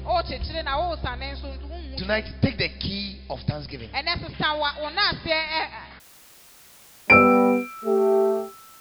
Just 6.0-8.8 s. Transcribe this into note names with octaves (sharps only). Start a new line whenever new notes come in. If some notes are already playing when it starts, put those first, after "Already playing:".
G3 B3 E6 D7
A3 G4